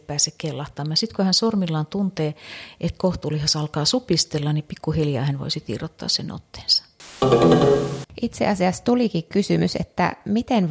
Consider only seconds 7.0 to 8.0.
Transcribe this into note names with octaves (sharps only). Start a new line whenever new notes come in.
C3
A#2
E2
D3
C#3